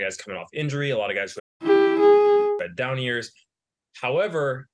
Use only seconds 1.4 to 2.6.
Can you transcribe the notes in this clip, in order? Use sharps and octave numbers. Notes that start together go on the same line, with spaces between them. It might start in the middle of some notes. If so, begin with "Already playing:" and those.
E4 G4
G#4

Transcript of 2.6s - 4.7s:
had down years. However,